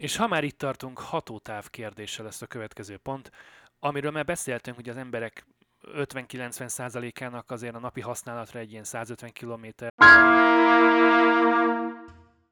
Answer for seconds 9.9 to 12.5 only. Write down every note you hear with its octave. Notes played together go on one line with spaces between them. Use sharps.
A#3 E4 C6 F6 G#6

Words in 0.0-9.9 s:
És ha már itt tartunk, hatótáv kérdése lesz a következő pont, amiről már beszéltünk, hogy az emberek 50-90 százalékának azért a napi használatra egy ilyen 150 km